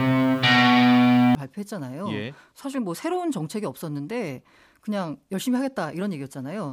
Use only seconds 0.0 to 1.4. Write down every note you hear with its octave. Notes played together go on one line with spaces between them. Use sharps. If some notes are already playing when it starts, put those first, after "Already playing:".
Already playing: C3
B2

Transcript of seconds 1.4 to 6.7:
발표했잖아요. 예. 사실 뭐 새로운 정책이 없었는데 그냥 열심히 하겠다 이런 얘기였잖아요.